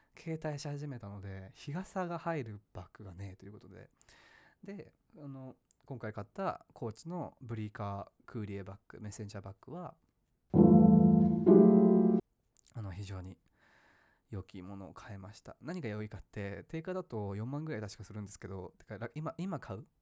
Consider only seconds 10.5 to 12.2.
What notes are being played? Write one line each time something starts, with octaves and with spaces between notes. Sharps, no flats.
E2 G2 F3 A3
F3 F#3 G#3 A3 E4 G4